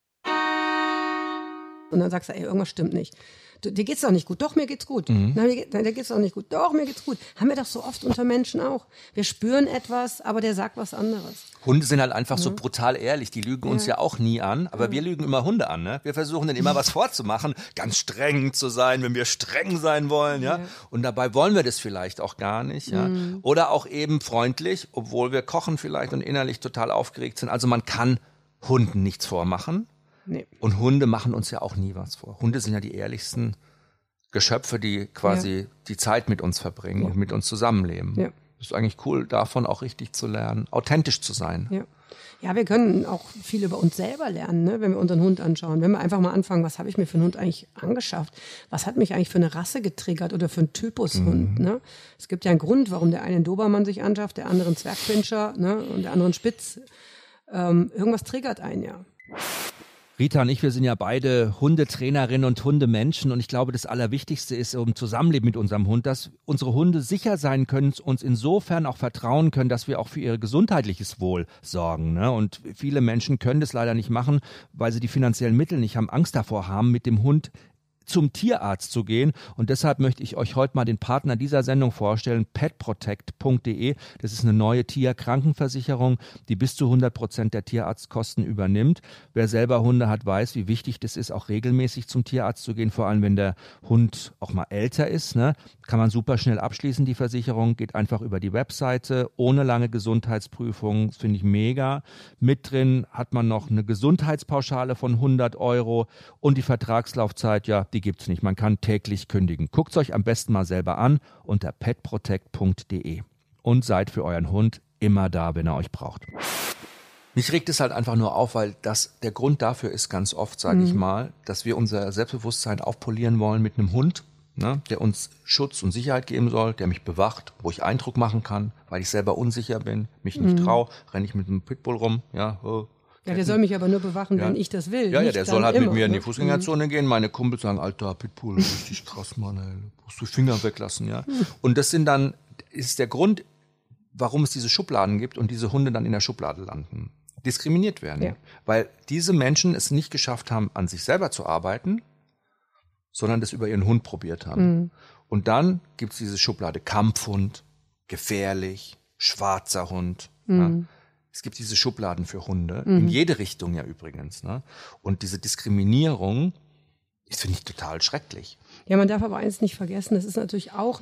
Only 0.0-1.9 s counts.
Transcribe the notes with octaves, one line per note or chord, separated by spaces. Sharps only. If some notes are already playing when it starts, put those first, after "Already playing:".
D#4 F#4